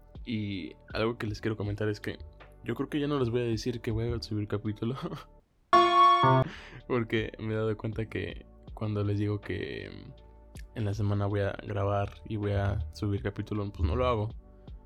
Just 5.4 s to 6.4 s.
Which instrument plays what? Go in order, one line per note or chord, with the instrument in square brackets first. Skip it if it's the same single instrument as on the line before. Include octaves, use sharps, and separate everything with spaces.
[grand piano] F4 [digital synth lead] C#6
[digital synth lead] C3